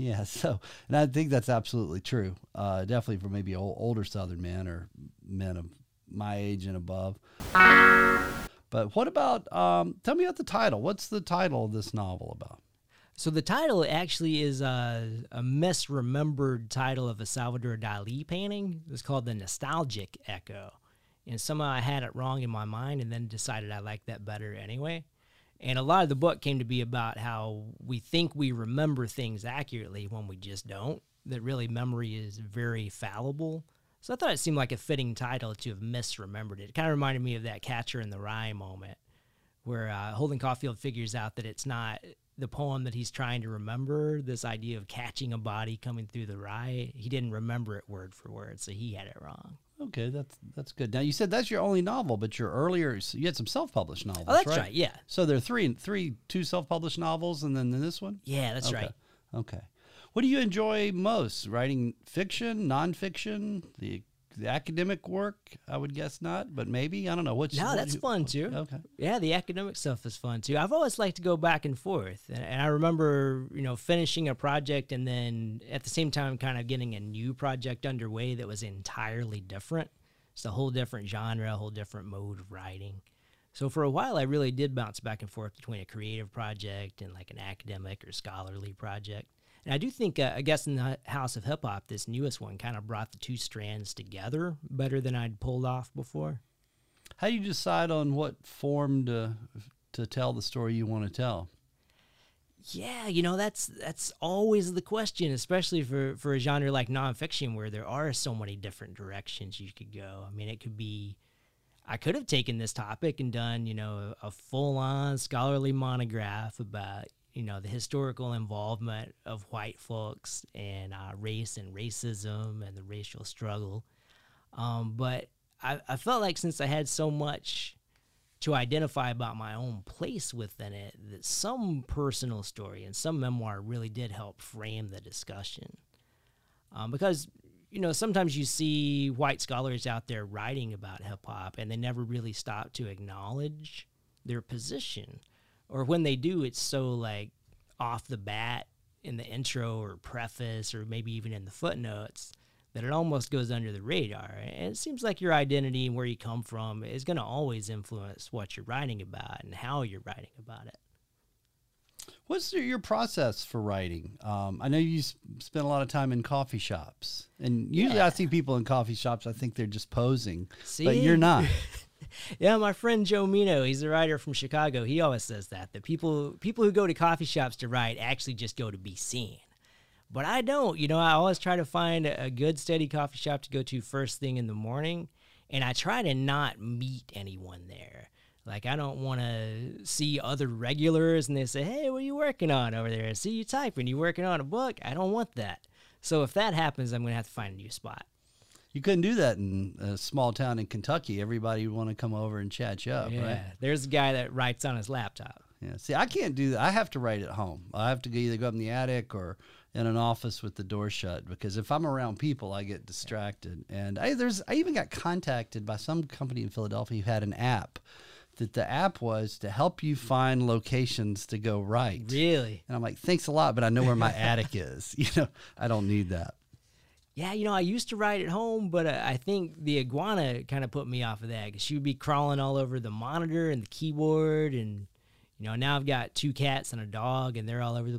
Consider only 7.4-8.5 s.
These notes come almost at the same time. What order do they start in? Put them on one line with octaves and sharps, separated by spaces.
F#3 F#4 A#3 C#4